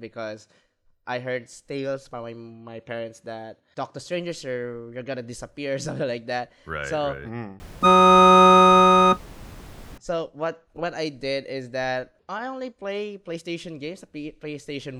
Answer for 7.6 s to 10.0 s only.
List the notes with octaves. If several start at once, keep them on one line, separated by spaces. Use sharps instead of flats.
F#3 D#6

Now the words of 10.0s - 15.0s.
so what what I did is that I only play PlayStation games, the P- PlayStation